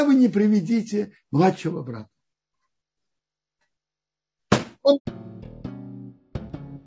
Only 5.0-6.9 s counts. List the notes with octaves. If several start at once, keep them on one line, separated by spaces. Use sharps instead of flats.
A2 C3 F3 F#3
D#1
B2 G3 A#3 C#4
C#2 A2 F3 G#3
D1 C#3 F3 C#4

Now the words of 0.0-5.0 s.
вы не приведите младшего брата он